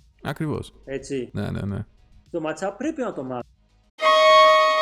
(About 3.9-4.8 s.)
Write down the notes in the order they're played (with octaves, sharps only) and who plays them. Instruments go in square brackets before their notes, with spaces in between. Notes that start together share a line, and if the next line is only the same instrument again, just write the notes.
[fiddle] D#5 C#6